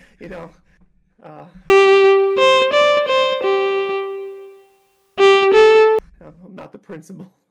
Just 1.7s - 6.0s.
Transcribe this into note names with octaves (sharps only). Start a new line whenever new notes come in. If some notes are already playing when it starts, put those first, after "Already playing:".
Already playing: G4
C5
D5
C5
G4
G4
A4